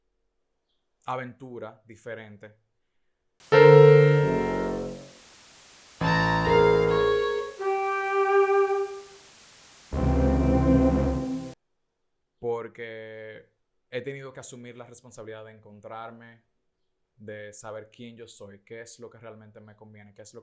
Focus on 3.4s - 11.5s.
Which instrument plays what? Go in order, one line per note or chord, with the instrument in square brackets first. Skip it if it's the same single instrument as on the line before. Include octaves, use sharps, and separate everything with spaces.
[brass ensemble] D3 [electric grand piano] A4 A#4 C5
[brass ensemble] F#1
[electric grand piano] A1 [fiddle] A5 A#5
[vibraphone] G#4 C5 [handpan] A#4 [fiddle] F5
[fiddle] C#5
[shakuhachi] G4
[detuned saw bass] C#2 [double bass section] C3 E3 C4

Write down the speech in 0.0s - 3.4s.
aventura diferente